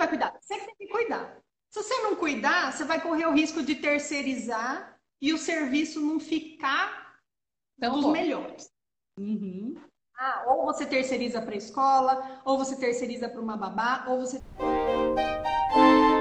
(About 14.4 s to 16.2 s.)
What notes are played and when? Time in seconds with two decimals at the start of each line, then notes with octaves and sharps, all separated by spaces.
14.60 A#3 D#4 G4 C5
14.89 C5
15.17 D#5 G5
15.45 G5 A#5
15.73 C4 D#4 A4 A5 C6